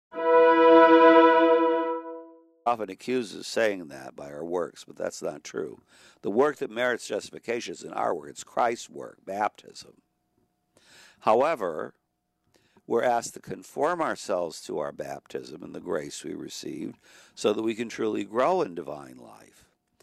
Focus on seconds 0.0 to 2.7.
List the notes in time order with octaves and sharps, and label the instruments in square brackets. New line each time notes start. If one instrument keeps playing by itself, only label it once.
[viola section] E4 B4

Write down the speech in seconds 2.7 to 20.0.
often accused of saying that by our works, but that's not true. The work that merits justification is in our work, it's Christ's work, baptism. However, we're asked to conform ourselves to our baptism and the grace we received so that we can truly grow in divine life.